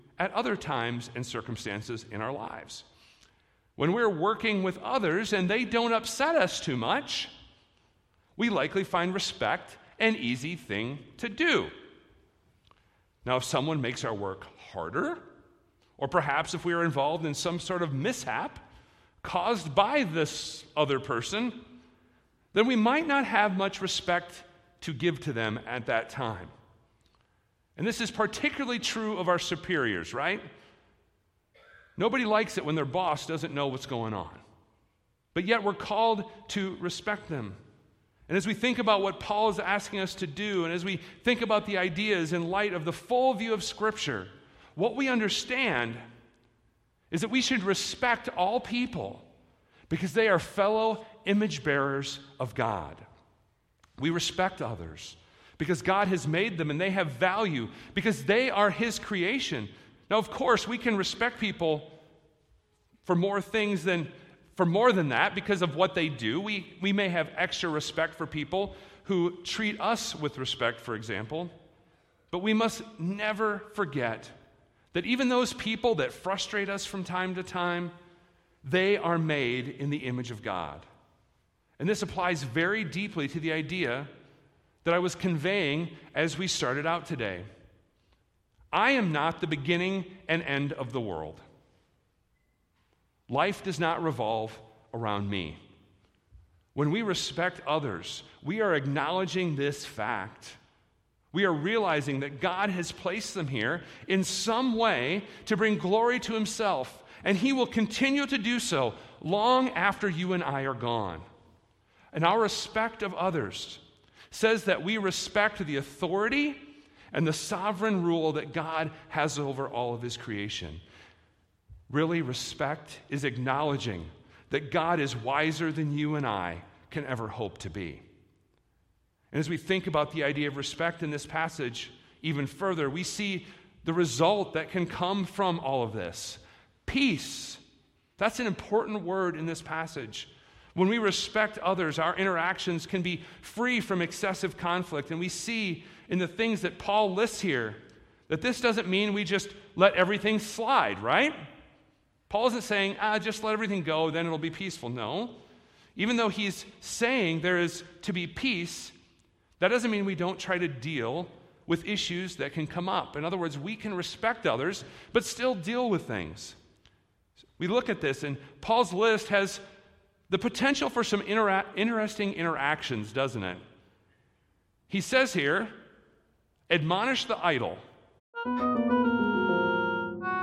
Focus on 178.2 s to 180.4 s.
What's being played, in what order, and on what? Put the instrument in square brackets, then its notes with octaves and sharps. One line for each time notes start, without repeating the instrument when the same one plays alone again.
[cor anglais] A#4
[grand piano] B3 [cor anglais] B4
[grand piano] B3 [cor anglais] D#5
[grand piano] A#3 [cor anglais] D5
[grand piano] B3 [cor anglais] B4
[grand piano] A#3 [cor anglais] A#4
[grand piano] G#3
F#3
F3
[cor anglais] F#4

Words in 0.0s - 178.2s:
at other times and circumstances in our lives. When we're working with others and they don't upset us too much, we likely find respect an easy thing to do. Now, if someone makes our work harder, or perhaps if we are involved in some sort of mishap caused by this other person, then we might not have much respect to give to them at that time. And this is particularly true of our superiors, right? Nobody likes it when their boss doesn't know what's going on. But yet we're called to respect them. And as we think about what Paul is asking us to do, and as we think about the ideas in light of the full view of Scripture, what we understand is that we should respect all people because they are fellow image bearers of God. We respect others because God has made them and they have value because they are His creation. Now, of course, we can respect people for more things than for more than that because of what they do. We, we may have extra respect for people who treat us with respect, for example. But we must never forget that even those people that frustrate us from time to time, they are made in the image of God. And this applies very deeply to the idea that I was conveying as we started out today. I am not the beginning and end of the world. Life does not revolve around me. When we respect others, we are acknowledging this fact. We are realizing that God has placed them here in some way to bring glory to Himself, and He will continue to do so long after you and I are gone. and our respect of others says that we respect the authority and the sovereign rule that God has over all of his creation. Really, respect is acknowledging that God is wiser than you and I can ever hope to be. And as we think about the idea of respect in this passage even further, we see the result that can come from all of this peace. That's an important word in this passage. When we respect others, our interactions can be free from excessive conflict. And we see in the things that Paul lists here that this doesn't mean we just let everything slide, right? Paul isn't saying, ah, just let everything go, then it'll be peaceful. No. Even though he's saying there is to be peace, that doesn't mean we don't try to deal with issues that can come up. In other words, we can respect others, but still deal with things. We look at this, and Paul's list has the potential for some intera- interesting interactions, doesn't it? He says here, admonish the idle,